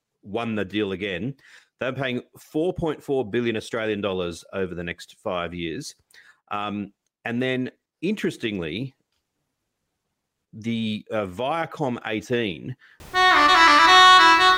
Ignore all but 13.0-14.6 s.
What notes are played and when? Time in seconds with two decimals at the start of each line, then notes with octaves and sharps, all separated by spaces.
13.15 F#4
13.35 D4
13.48 F#4
13.55 E4
13.68 D4
13.78 E4
13.87 F#4
14.19 E4
14.39 F#4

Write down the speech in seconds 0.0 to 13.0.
won the deal again. They're paying 4.4 billion Australian dollars over the next five years, um, and then interestingly, the uh, Viacom 18